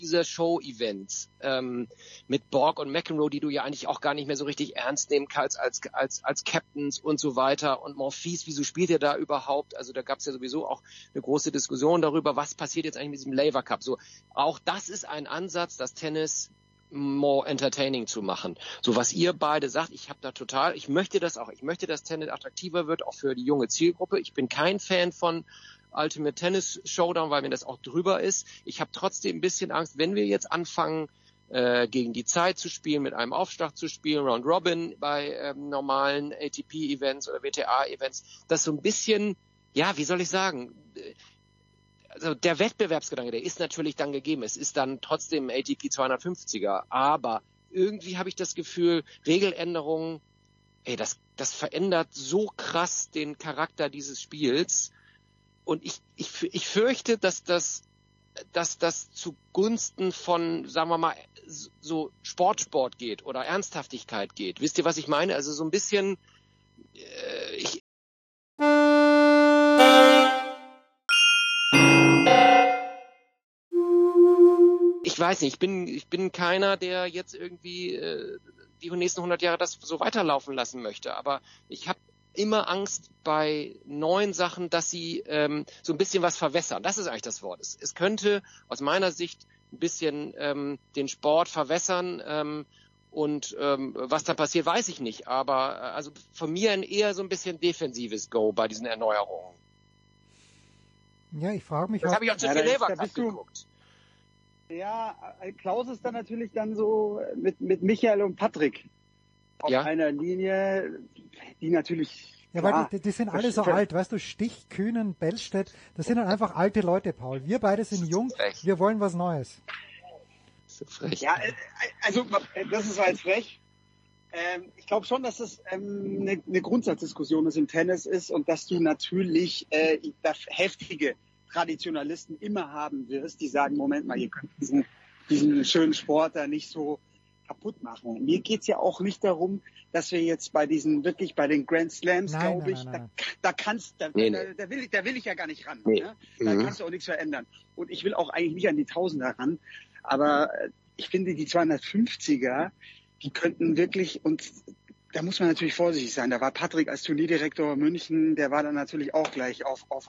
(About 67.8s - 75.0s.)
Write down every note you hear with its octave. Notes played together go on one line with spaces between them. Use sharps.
D4
C4
F6 D#7 F7
C#3 E3 C7 D#7 E7
B4 C5 F#5
F4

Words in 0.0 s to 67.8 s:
dieser Show-Events ähm, mit Borg und McEnroe, die du ja eigentlich auch gar nicht mehr so richtig ernst nehmen kannst als, als, als Captains und so weiter. Und Morphis, wieso spielt er da überhaupt? Also da gab es ja sowieso auch eine große Diskussion darüber, was passiert jetzt eigentlich mit diesem Laver Cup. So, auch das ist ein Ansatz, das Tennis more entertaining zu machen. So was ihr beide sagt, ich habe da total, ich möchte das auch, ich möchte, dass Tennis attraktiver wird, auch für die junge Zielgruppe. Ich bin kein Fan von Ultimate Tennis Showdown, weil mir das auch drüber ist. Ich habe trotzdem ein bisschen Angst, wenn wir jetzt anfangen, äh, gegen die Zeit zu spielen, mit einem Aufschlag zu spielen, Round Robin bei ähm, normalen ATP-Events oder WTA-Events, das so ein bisschen, ja, wie soll ich sagen, also der Wettbewerbsgedanke, der ist natürlich dann gegeben. Es ist dann trotzdem ATP 250er, aber irgendwie habe ich das Gefühl, Regeländerungen, ey, das, das verändert so krass den Charakter dieses Spiels. Und ich, ich, ich fürchte, dass das dass das zugunsten von, sagen wir mal, so Sportsport geht oder Ernsthaftigkeit geht. Wisst ihr, was ich meine? Also so ein bisschen, ich,